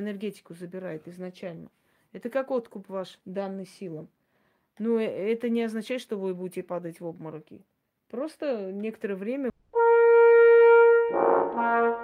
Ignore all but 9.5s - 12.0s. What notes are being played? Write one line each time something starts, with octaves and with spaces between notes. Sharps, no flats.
A#4
A#1 F#2 A2
A#3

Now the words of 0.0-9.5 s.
энергетику забирает изначально. Это как откуп ваш, данный силам. Но э, это не означает, что вы будете падать в обмороки. Просто некоторое время